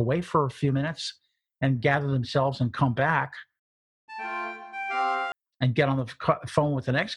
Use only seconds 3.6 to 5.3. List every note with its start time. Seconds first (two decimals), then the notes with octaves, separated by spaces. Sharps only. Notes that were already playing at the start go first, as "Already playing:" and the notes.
4.09 A5
4.18 A3 F4 G5
4.73 G5
4.89 C4 G4 F5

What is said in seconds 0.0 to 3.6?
away for a few minutes and gather themselves and come back